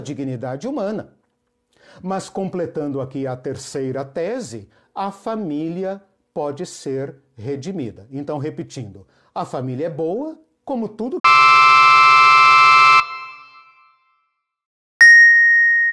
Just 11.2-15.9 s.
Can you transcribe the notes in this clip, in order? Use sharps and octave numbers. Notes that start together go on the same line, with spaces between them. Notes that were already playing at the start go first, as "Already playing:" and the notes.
C6 D6 E6
A#6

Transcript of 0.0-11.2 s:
dignidade humana. Mas completando aqui a terceira tese, a família pode ser redimida. Então, repetindo, a família é boa, como tudo